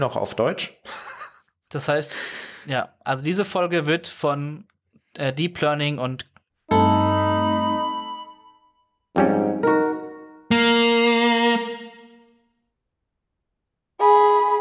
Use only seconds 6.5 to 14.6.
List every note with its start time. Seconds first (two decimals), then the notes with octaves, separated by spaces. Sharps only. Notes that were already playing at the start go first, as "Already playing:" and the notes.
6.71 G2 A3 C4 D#4 A4 B5
9.16 F2 G#2 G3 C#4
9.63 D#4 F#4 A#4
10.51 A#3
14.00 G#4 B5